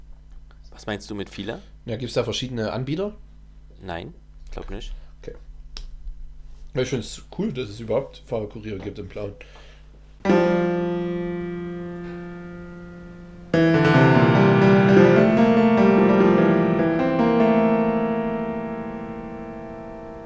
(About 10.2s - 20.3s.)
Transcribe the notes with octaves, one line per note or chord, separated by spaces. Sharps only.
G3
F3
E3
D3
D3
C3
A#2
G3
G3
G3
F3
G3
A3
A#3
A3
G3
F3
G3
F3
E3
E3
C4
A#3
A3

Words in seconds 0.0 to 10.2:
Was meinst du mit viele? Da gibt es da verschiedene Anbieter. Nein, glaub nicht. Okay. Ja, ich finde es cool, dass es überhaupt Fahrradkuriere gibt in Plauen.